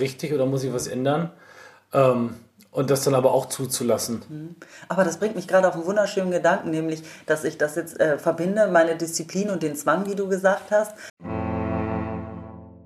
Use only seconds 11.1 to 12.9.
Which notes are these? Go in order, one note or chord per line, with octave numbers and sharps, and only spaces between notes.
F2 A2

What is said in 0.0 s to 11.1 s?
richtig oder muss ich was ändern? Ähm, und das dann aber auch zuzulassen. Mhm. Aber das bringt mich gerade auf einen wunderschönen Gedanken, nämlich, dass ich das jetzt äh, verbinde, meine Disziplin und den Zwang, wie du gesagt hast,